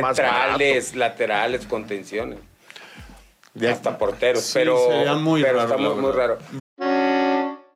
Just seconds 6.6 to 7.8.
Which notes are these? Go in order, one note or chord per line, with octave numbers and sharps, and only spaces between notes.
C#4 D4 F#4